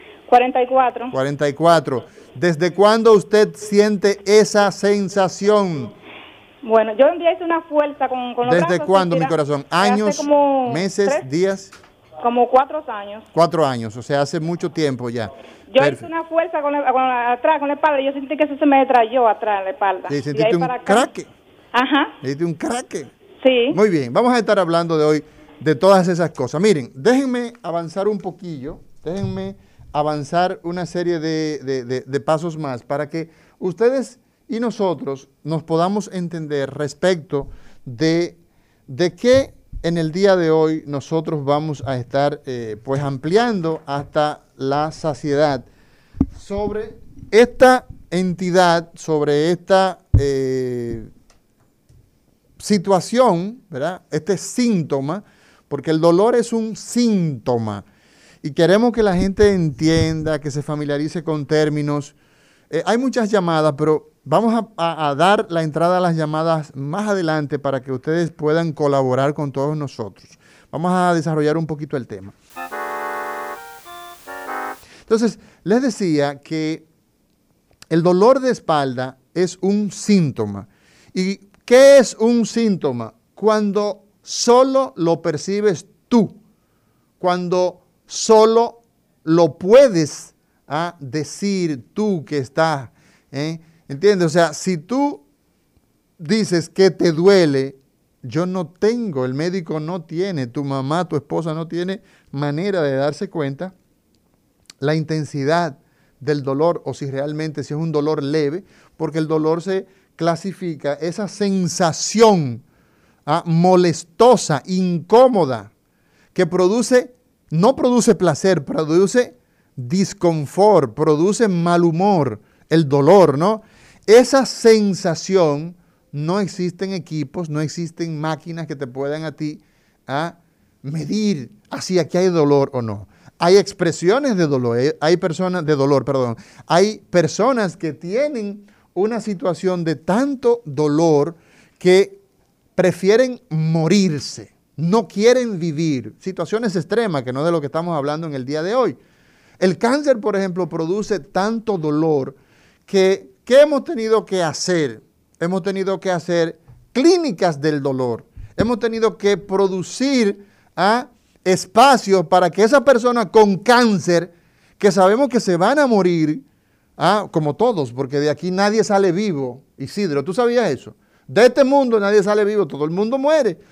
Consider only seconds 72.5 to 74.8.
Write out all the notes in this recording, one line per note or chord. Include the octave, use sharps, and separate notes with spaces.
C4 F4 A5 D#6
A3 D4 F#4 G#4 B4
A#4 G5
F4 D6
C#4 F#4 A#4 C#5 D5
C4 D#4 F#4 G#4 A4 B4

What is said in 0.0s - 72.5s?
44. 44. ¿Desde cuándo usted siente esa sensación? Bueno, yo un día hice una fuerza con, con los ¿Desde cuándo, mi corazón? ¿Años, meses, días? Como cuatro años. Cuatro años, o sea, hace mucho tiempo ya. Yo hice una fuerza con, la, atrás, con la espalda, y yo sentí que eso se me trayó atrás la espalda. Sí, sentiste un craque. Ajá. Sentiste un craque. Sí. Muy bien, vamos a estar hablando de hoy de todas esas cosas. Miren, déjenme avanzar un poquillo, déjenme avanzar una serie de, de pasos más para que ustedes y nosotros nos podamos entender respecto de, de qué en el día de hoy nosotros vamos a estar eh, pues ampliando hasta la saciedad sobre esta entidad, sobre esta eh, situación, ¿verdad? Este síntoma, porque el dolor es un síntoma y queremos que la gente entienda, que se familiarice con términos. Eh, hay muchas llamadas, pero Vamos a, dar la entrada a las llamadas más adelante para que ustedes puedan colaborar con todos nosotros. Vamos a desarrollar un poquito el tema.